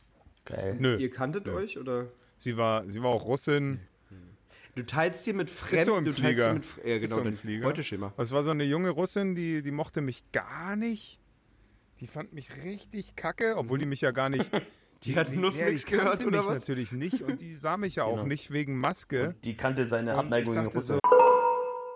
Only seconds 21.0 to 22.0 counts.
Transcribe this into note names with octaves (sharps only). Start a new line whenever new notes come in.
B5
B4
A#5
B5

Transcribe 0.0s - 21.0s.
Geil. Nö. Ihr kanntet Nö. euch oder? Sie war, sie war auch Russin. Du teilst dir mit Fremden. So du teilst Flieger. dir mit, ja, genau, so im Flieger. Beuteschema. Es war so eine junge Russin, die, die mochte mich gar nicht. Die fand mich richtig kacke, obwohl die mich ja gar nicht. Die hat Nussmix die kannte gehört mich oder was? natürlich nicht und die sah mich ja auch Genau. nicht wegen Maske. Die kannte seine Und Abneigung ich in dachte Russland.